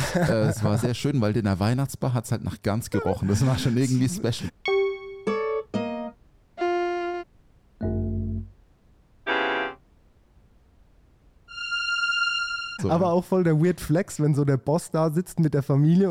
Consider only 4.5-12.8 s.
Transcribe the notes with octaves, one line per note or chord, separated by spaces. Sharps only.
G4 C#6
A4 C#5 D5
A#3 D#5
F4
G1 F#2 A3
C#3 F3 B3 C4 E4 G4
F6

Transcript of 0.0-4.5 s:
äh, es war sehr schön, weil in der Weihnachtsbar hat es halt nach Gans gerochen. Das war schon irgendwie special.